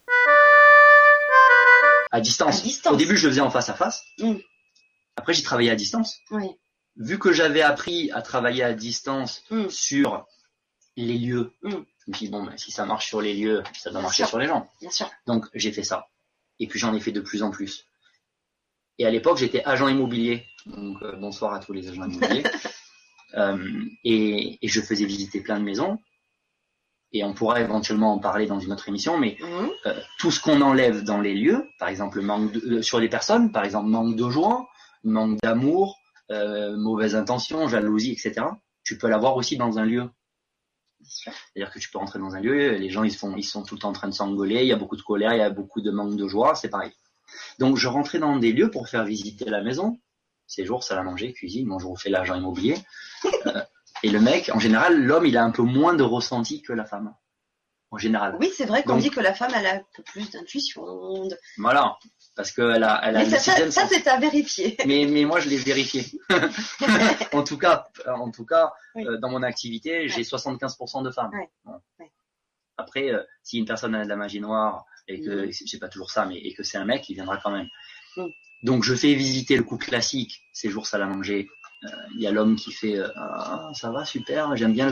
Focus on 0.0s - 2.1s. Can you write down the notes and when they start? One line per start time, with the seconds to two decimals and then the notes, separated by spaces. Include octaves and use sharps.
0.10 B4
0.27 D5
1.31 C5
1.49 B4
1.65 B4
1.83 D5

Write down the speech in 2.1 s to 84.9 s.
à distance. à distance. Au début je le faisais en face à face. Mm. Après j'ai travaillé à distance. Oui. Vu que j'avais appris à travailler à distance Mm. sur les lieux, Mm. je me suis dit bon ben, si ça marche sur les lieux, ça doit Bien marcher sûr. sur les gens. Bien sûr. Donc j'ai fait ça. Et puis j'en ai fait de plus en plus. Et à l'époque, j'étais agent immobilier. Donc euh, bonsoir à tous les agents immobiliers. Euh, et, et je faisais visiter plein de maisons. Et on pourra éventuellement en parler dans une autre émission, mais euh, tout ce qu'on enlève dans les lieux, par exemple manque de- sur les personnes, par exemple manque de joie, manque d'amour, mauvaise intention, jalousie, etc. Tu peux l'avoir aussi dans un lieu. C'est-à-dire que tu peux rentrer dans un lieu, les gens ils font, ils sont tout le temps en train de s'engueuler, il y a beaucoup de colère, il y a beaucoup de manque de joie, c'est pareil. Donc je rentrais dans des lieux pour faire visiter la maison, séjour, salle à manger, cuisine, bon je refais l'agent immobilier. Euh, et le mec, en général, l'homme il a un peu moins de ressenti que la femme. En général. Oui, c'est vrai qu'on Donc- dit que la femme, elle a un peu plus d'intuition. de- Voilà. Parce qu'elle a, elle a Mais le ça, ça, sixième ça, sens. c'est à vérifier. mais, mais moi je l'ai vérifié. en tout cas, en tout cas, Oui. euh, dans mon activité, j'ai 75% de femmes. Ouais. Bon. Ouais. Après, euh, si une personne a de la magie noire et que Mhm. c'est pas toujours ça, mais et que c'est un mec, il viendra quand même. Donc je fais visiter le coup classique, séjour salle à manger. Euh, Il y a l'homme qui fait euh, ah, ça va super, j'aime bien le